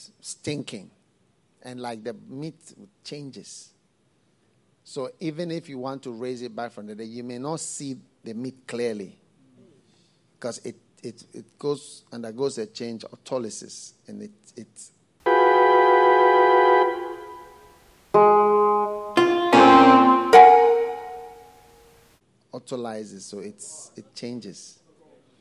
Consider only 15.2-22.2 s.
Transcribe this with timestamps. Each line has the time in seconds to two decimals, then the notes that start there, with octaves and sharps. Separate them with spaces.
15.26 F4 F#4 G#4 B4 G5 B5
18.14 G#3
19.17 F4
19.53 A#2 C4 C#4
20.33 A#4 F#5 G#5